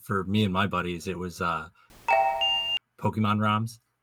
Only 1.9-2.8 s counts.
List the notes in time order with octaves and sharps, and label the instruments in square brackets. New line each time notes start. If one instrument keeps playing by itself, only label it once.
[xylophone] E5 G5 A#5
[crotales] F7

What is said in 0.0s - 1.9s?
For me and my buddies, it was uh,